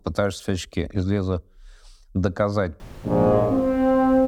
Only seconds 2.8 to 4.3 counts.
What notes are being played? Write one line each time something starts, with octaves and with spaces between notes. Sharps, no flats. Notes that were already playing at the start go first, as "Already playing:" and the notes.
A#1 D#2 G#2
C4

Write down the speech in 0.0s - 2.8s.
пытаешься всячески из леза доказать,